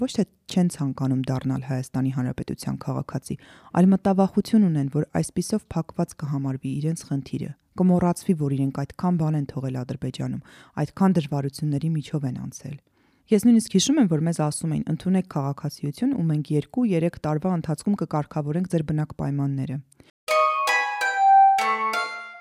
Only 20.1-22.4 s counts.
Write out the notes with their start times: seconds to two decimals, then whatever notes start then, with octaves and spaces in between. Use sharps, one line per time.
20.28 D#5 C#6
20.67 G#5 B5
21.01 G5
21.58 A3 C#6
21.93 F5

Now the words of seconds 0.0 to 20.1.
ոչ թե չեն ցանկանում դառնալ Հայաստանի Հանրապետության քաղաքացի, այլ մտավախություն ունեն, որ այսպիսով փակված կհամարվի իրենց խնդիրը։ Կմոռացվի, որ իրենք այդքան բան են թողել Ադրբեջանում, այդքան դժվարությունների միջով են անցել։ Ես նույնիսկ հիշում եմ, որ մեզ ասում էին՝ ընդունեք քաղաքացիություն ու մենք 2-3 տարվա ընթացքում կկարգավորենք ձեր բնակ պայմանները։